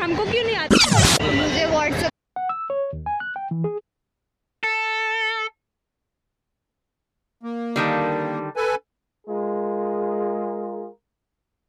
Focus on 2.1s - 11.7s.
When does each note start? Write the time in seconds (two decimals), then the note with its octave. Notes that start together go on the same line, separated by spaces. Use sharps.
2.36 F#5
2.49 E6
2.70 C#5
2.93 D#2
3.06 G#5
3.20 F#6
3.36 G5
3.51 E3
3.64 G#4
4.64 A4
7.43 A#3
7.76 D3 D#3 G3
8.56 A4 B4 G#5
9.28 G#3 F4 G#4 A#4